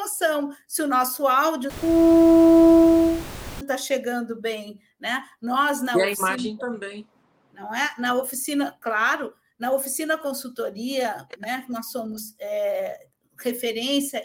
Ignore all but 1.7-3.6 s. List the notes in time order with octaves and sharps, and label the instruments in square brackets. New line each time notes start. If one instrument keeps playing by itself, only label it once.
[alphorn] E4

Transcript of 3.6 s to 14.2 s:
está chegando bem, né? Nós não. E a imagem também não é? Na oficina, claro, na oficina consultoria, né, nós somos é, referência